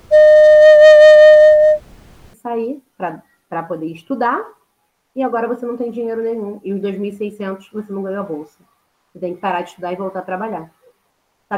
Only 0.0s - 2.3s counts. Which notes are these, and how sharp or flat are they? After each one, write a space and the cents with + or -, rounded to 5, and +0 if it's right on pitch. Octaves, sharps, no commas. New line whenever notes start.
D#5 -30